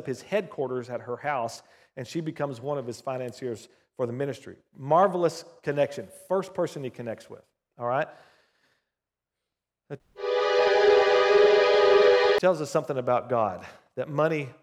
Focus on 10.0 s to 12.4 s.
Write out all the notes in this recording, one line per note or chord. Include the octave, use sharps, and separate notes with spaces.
G4 G#4 B4 D5 D#5 G#5